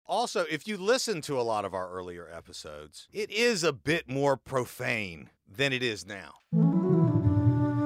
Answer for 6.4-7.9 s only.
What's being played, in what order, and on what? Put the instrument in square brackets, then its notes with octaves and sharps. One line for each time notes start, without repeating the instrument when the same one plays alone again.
[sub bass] E3 [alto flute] A3
[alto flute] C#4
[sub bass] F#3 [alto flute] E4
[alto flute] F#4
[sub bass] D3
[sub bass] E3 [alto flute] E4
[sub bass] B2
[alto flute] D4
[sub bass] A2
[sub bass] F#2 [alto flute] D4
[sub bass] A2
B2
B2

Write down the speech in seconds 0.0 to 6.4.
Also, if you listen to a lot of our earlier episodes, it is a bit more profane than it is now.